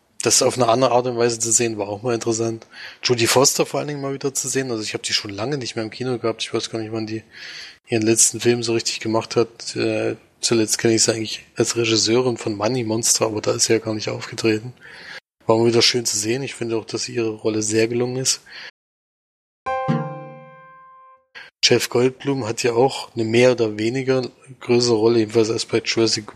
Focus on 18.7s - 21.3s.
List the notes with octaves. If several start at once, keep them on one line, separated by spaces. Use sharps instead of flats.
C5 G5
D3 E3 A#3